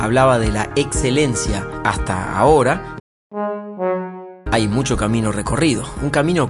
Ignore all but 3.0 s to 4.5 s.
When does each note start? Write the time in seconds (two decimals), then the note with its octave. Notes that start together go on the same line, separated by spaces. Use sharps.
3.34 G#3
3.79 F#3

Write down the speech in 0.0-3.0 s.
hablaba de la excelencia hasta ahora,